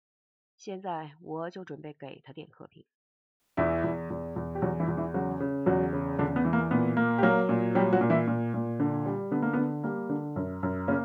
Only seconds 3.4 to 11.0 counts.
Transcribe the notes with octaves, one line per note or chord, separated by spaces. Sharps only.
E2 E3 E4
E2
E2
E2
G4
E2 F#3 F#4
E3 E4
E2
E3 E4
C#3 F#3 F#4
C#3
E2 F#3 F#4
C#3
E2 D3 D4
B3
E3
A#3
A#2 B3
A#3
G4
F#3 A#3 A#4
A#2
F#3 G3 G4
F#3 F#4
A#2
E3 E4
A#2
A#2
D3
G3
D3 B3
A#3
D3 B3
G3 A#3
D3
F#2
F#2
C#3 A#3 C#4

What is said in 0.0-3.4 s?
现在我就准备给他点苛评。